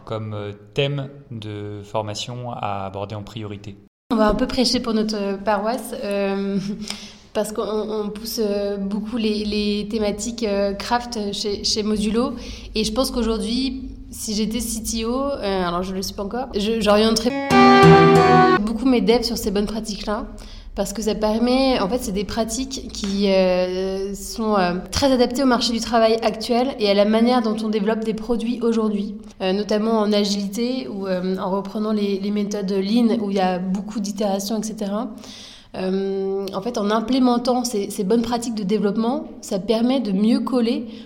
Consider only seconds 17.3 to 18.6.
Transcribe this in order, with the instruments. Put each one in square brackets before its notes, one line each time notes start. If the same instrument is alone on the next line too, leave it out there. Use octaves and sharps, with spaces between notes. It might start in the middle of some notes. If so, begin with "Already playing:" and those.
Already playing: [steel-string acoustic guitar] C#4
[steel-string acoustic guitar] B3 [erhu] G4
[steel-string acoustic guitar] E3
[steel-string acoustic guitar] B3 [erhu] F#4